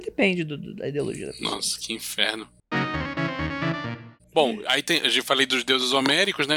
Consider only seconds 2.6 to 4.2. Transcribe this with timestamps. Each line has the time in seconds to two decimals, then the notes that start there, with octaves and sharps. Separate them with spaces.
2.72 C#3 F#3 A#3 D#4
2.94 D#2 C#4
3.00 C4
3.05 C#4
3.16 C#3 E3 C#4
3.28 C4
3.39 D#2 C#4
3.50 C#4
3.62 C#3 E3 D4
3.74 D4
3.84 A#2